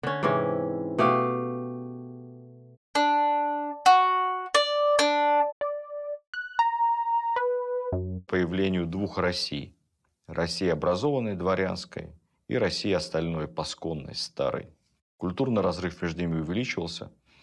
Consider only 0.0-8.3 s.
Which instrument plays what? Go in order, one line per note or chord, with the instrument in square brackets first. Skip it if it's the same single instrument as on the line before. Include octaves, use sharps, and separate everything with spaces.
[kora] D3 C#4
G#2 C3 E3 C#4
B2 A3 G4 F5
[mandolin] D4
F#4
D5
D4
[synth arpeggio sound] D5
F#6
A#5
B4
F#2